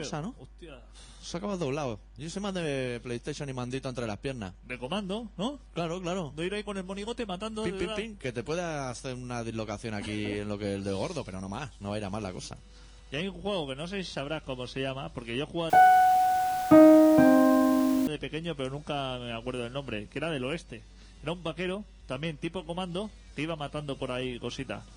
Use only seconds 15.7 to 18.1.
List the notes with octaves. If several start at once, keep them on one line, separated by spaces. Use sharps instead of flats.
F#5
D#4
C4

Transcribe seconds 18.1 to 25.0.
de pequeño, pero nunca me acuerdo del nombre, que era del oeste. Era un vaquero, también tipo comando, que iba matando por ahí cositas.